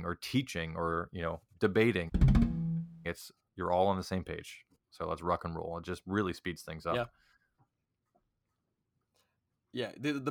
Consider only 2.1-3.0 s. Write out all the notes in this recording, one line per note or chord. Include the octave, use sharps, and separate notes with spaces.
E3
C3
G#3
A#3
E3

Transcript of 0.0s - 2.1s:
or teaching or you know debating.